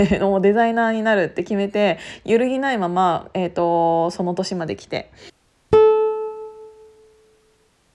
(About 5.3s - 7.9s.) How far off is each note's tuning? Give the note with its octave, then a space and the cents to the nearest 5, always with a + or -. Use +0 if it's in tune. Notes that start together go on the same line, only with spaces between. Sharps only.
A4 -20